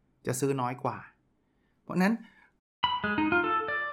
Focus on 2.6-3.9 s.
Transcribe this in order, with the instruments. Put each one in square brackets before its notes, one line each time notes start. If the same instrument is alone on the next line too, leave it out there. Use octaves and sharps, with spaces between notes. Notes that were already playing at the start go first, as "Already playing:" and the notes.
[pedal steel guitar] B5
G#3
D#4
F4
A4
D5